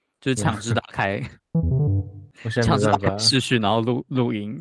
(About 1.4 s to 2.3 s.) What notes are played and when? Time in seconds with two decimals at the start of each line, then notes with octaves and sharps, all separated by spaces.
1.55 E3
1.63 E2
1.71 C3
1.79 D3
1.87 G2